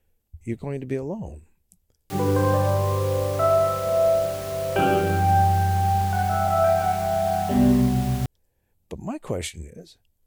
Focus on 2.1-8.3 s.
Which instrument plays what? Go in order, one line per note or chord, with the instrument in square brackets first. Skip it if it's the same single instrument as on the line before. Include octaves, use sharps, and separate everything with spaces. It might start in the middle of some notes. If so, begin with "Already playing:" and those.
Already playing: [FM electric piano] G2 D3 F#3 G4
B4
C5
D5
E5
F#2 E3 G3 G5
F#5
E5
E5
G5
F#5
C2 B2 G3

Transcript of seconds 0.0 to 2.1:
You're going to be alone.